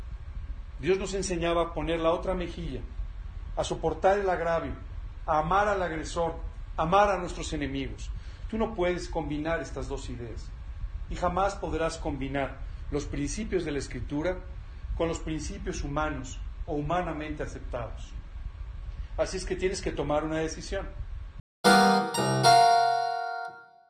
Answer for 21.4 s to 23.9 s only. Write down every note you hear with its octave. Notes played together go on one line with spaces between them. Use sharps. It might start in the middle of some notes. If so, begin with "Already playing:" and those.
E3 G3 A#3 B3 A#4 C6
C2 A#5
F#4 A#4 F5